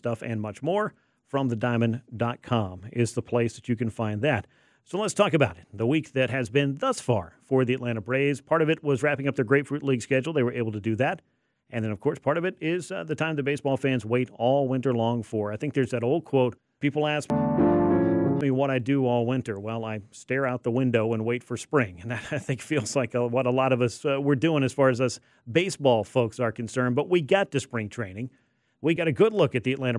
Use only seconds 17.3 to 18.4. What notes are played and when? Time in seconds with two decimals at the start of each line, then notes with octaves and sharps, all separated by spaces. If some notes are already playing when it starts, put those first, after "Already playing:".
Already playing: E2 D3 A3 D4
17.57 G2 F3 A3 D4 F4
17.90 A2 F3 C#4 E4
18.24 C#3 F3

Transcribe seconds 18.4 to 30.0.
me what I do all winter. Well, I stare out the window and wait for spring. And that, I think, feels like a, what a lot of us uh, we're doing as far as us baseball folks are concerned. But we got to spring training. We got a good look at the Atlanta